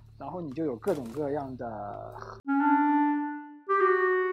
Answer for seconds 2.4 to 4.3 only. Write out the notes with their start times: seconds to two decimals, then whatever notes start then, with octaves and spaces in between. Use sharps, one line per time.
2.47 C#4
2.60 D4
3.69 G4
3.81 F#4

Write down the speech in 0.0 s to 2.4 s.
然后你就有各种各样的